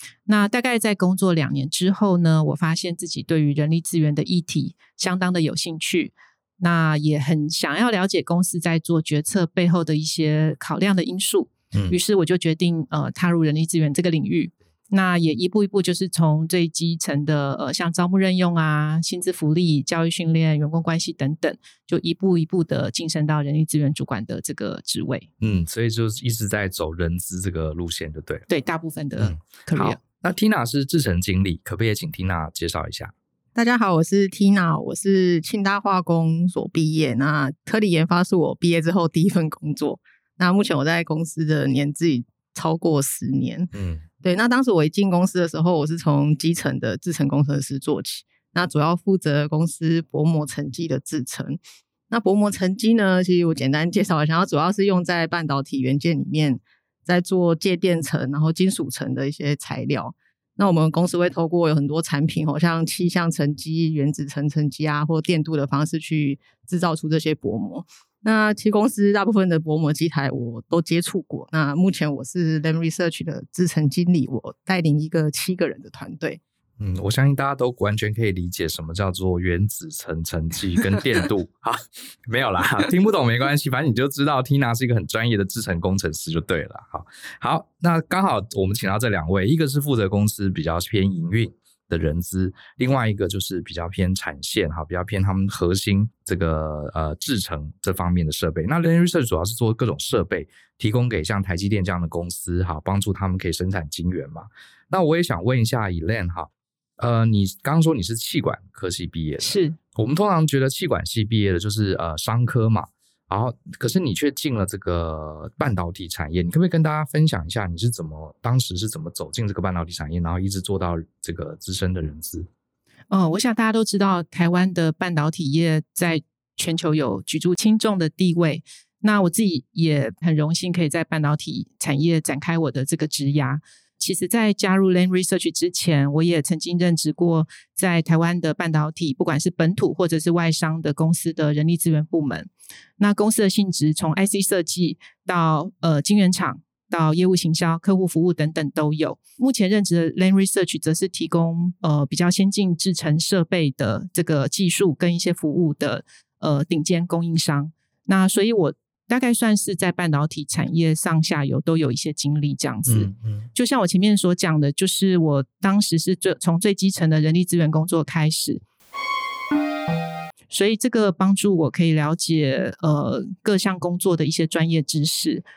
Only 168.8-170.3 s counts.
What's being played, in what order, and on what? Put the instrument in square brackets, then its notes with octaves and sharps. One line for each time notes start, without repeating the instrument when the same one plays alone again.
[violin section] C6 C#6
[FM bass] D4 [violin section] D#5 F5 G5
[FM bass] E3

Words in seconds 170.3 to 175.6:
所以这个帮助我可以了解呃各项工作的一些专业知识，